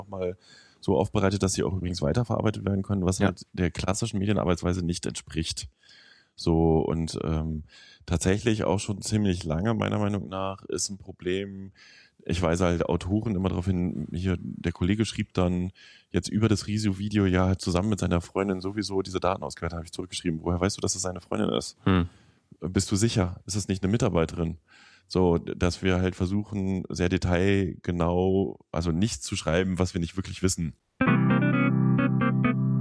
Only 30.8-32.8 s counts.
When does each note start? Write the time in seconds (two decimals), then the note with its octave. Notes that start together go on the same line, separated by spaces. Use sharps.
31.01 C4
31.07 C3 E3 G3 A3 B3
31.30 A#3 C4
31.42 D4
31.53 B3 C#4
31.98 B3 C#4
32.21 A#3 C4
32.44 A3 B3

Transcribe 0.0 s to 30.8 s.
nochmal so aufbereitet, dass sie auch übrigens weiterverarbeitet werden können, was ja. halt der klassischen Medienarbeitsweise nicht entspricht. So und ähm, tatsächlich auch schon ziemlich lange, meiner Meinung nach, ist ein Problem. Ich weise halt Autoren immer darauf hin, hier, der Kollege schrieb dann jetzt über das Risio-Video ja zusammen mit seiner Freundin sowieso diese Daten ausgewertet, habe ich zurückgeschrieben. Woher weißt du, dass es seine Freundin ist? Hm. Bist du sicher? Ist das nicht eine Mitarbeiterin? So, dass wir halt versuchen, sehr detailgenau, also nichts zu schreiben, was wir nicht wirklich wissen.